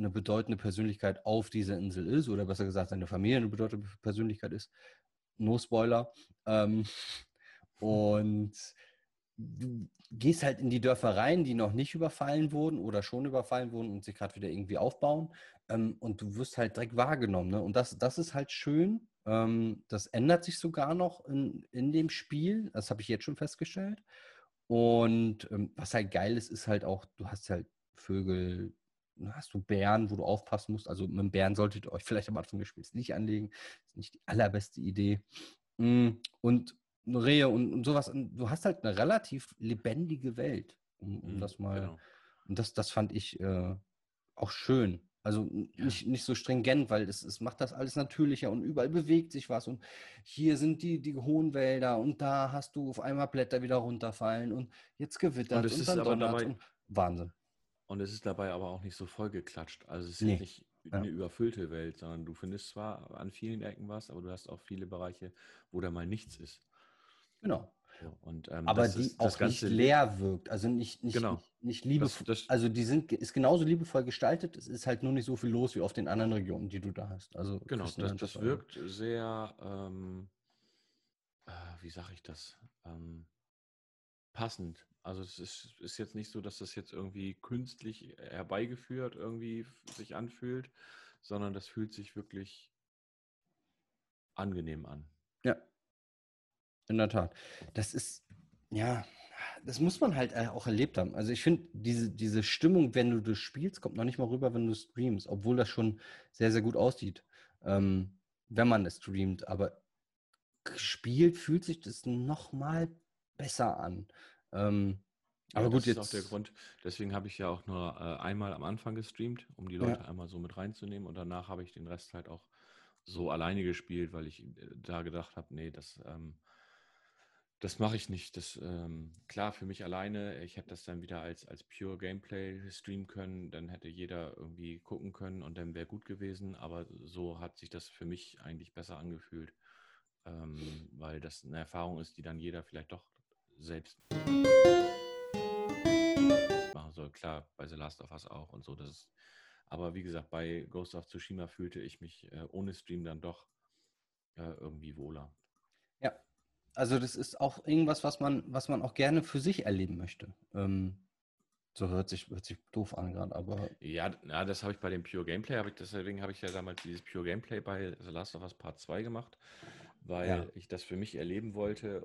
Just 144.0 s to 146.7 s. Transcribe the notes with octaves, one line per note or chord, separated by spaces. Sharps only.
D#3
C#4
C5
F4
B4
G#3
D4
E4
C#4
D5
G4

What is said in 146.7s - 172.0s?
machen soll. Klar, bei The Last of Us auch und so. Das ist, aber wie gesagt, bei Ghost of Tsushima fühlte ich mich äh, ohne Stream dann doch äh, irgendwie wohler. Ja, also das ist auch irgendwas, was man, was man auch gerne für sich erleben möchte. Ähm, so hört sich, hört sich doof an gerade, aber Ja, ja das habe ich bei dem Pure Gameplay, hab ich, deswegen habe ich ja damals dieses Pure Gameplay bei The Last of Us Part 2 gemacht, weil Ja. ich das für mich erleben wollte